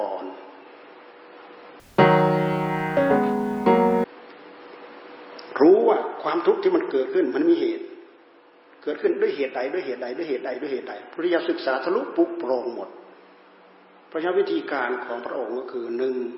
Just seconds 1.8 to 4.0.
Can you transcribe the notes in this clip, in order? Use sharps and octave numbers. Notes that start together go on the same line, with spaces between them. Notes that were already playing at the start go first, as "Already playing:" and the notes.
D#3 F#3
C#4
G#3 B3
F#3 A#3